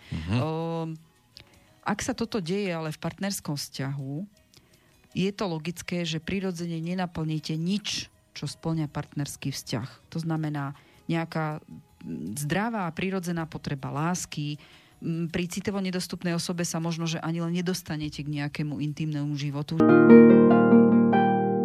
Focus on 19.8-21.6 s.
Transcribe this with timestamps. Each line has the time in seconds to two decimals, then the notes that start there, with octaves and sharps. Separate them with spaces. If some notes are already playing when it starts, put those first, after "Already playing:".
Already playing: A#2 A#3 D#4 G4 A#4
19.88 D#3 F4
20.09 A#3 A#4
20.29 G3 C5
20.50 A#2 F5
20.71 A#3
20.92 A#3
21.12 G3 G5